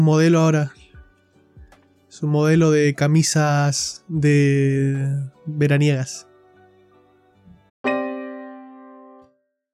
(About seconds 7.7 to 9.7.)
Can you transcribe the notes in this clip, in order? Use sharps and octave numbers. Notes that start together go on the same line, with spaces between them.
C4 G4 D5 A#6 D#7